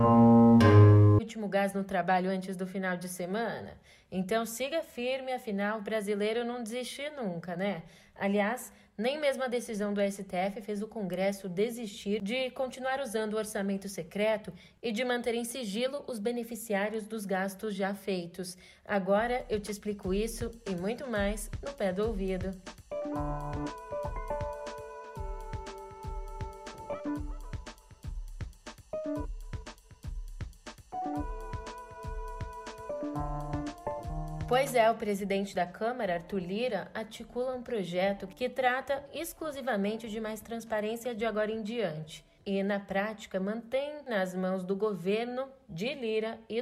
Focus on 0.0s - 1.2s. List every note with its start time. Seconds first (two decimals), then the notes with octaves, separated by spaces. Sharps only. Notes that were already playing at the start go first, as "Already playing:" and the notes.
Already playing: A#2
0.61 G#2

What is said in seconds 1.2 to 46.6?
último gás no trabalho antes do final de semana? Então siga firme, afinal, o brasileiro não desiste nunca, né? Aliás, nem mesmo a decisão do STF fez o Congresso desistir de continuar usando o orçamento secreto e de manter em sigilo os beneficiários dos gastos já feitos. Agora eu te explico isso e muito mais no pé do ouvido. Pois é, o presidente da Câmara, Arthur Lira, articula um projeto que trata exclusivamente de mais transparência de agora em diante e, na prática, mantém nas mãos do governo de Lira e